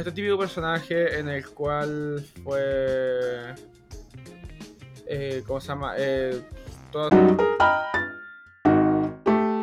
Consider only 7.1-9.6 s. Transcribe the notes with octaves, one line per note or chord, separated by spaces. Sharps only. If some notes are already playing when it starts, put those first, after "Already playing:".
F#2 F#3 G3 D#4 F#4
G#4 A#4
D#5 G5 A#5 B5 F6
A6
G#1 D#3 F#4
A3 G4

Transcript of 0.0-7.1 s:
este típico personaje en el cual fue. Eh, ¿Cómo se llama? Eh, todo,